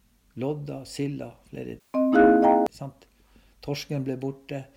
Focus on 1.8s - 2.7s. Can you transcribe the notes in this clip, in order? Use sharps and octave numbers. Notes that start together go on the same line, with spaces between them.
C4 D#5
A#3 D#4 E4 G#4 F5 F#6
D#5 F5 G5 A#5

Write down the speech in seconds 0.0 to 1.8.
Lodda, silda, flere.